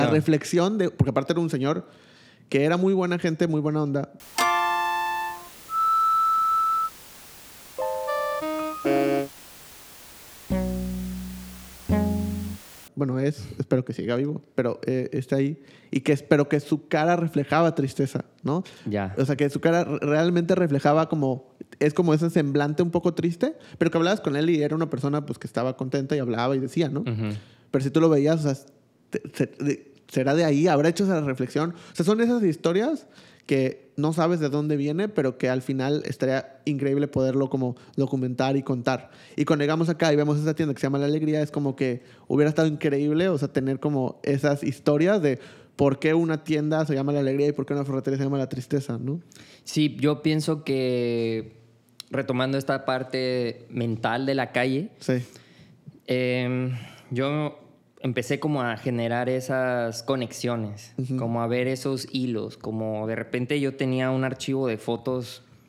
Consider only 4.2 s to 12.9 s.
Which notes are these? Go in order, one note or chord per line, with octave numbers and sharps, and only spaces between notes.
F4 A5 D6
E6
C5 D#5 A5
D5
D#4
D#6
C#3 D#4 E4 F5
B1 F#3
F2 F#3 G#3